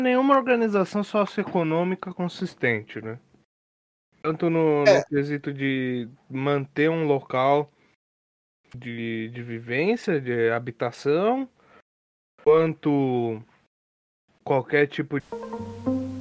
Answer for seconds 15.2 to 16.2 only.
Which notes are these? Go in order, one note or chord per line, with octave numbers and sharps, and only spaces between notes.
A3 A#4
C5
A#3 A#4
G2
G2 C4 C5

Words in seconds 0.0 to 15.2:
nenhuma organização socioeconômica consistente, né? Tanto no, É. no quesito de manter um local de, de vivência, de habitação, quanto qualquer tipo